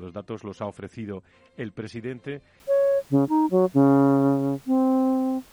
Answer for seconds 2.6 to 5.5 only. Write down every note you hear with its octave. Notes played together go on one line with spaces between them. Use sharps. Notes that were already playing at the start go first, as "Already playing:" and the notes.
C#5
C#3
D#4
F#3
C#3
C4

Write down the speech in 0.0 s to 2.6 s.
Los datos los ha ofrecido el presidente